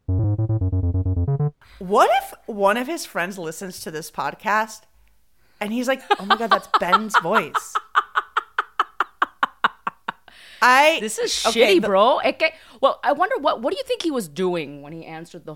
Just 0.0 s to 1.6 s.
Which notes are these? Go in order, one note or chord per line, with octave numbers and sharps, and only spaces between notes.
F#2
A2
G#2
A2
A2
F#2
F#2
F2
F#2
F#2
F2
C#3
D3